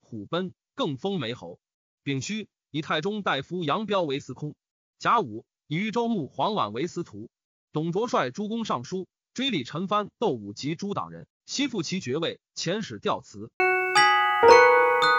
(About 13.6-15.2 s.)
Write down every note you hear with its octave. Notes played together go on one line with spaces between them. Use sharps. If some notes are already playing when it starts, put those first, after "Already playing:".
Already playing: F#4 F#6 C#7 E7
G#5 D#6 G#6 B6 F#7
A#4
B4 A#5 C#6 F#6 C#7
D#6 F#6